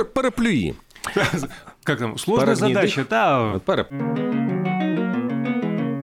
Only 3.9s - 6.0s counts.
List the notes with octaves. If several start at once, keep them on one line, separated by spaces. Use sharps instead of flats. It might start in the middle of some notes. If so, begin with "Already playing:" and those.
Already playing: C#3
D#2 A#3
G#3 B3
C#3 A#3
D#2 F#3
F#4
D#4
E3
F#3 A#3
A#2 B3
C#3 A#3
B3
E3 G#3
C#3 A#3